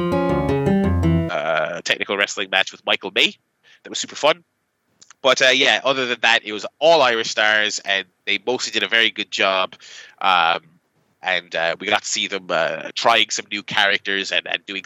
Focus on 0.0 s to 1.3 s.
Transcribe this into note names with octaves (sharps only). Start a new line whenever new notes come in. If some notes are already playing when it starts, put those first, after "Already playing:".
Already playing: F3
C#4
D2
C#3
G3
F2
E3